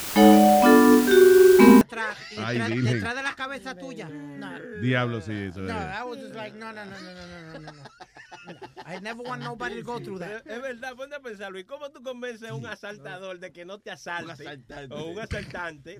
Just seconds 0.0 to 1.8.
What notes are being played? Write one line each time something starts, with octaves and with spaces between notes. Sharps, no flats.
G#3 D#4 A4 C#5 F#5
D5 F#5
B3 D4 F4 A4
F#4 G4
G#3 A3 B3 C4 G4 A#4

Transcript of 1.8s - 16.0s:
atrás. Y Ay, detrás, detrás, de la cabeza tuya. No. Diablo, sí, eso No, I was just like, no, no, no, no, no, no, no. I never want nobody to go es, verdad, ponte a pensar, Luis, ¿cómo tú convences a un asaltador de que no te asalte? Un. O un asaltante